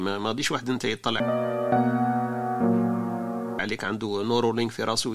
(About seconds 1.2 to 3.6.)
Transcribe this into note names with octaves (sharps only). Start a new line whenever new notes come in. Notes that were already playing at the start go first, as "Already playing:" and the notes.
Already playing: B2 A#3 D5
D#5
B2 A#3 F#5
A#2 F#3 A#3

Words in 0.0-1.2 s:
ما غاديش واحد أنت يطلع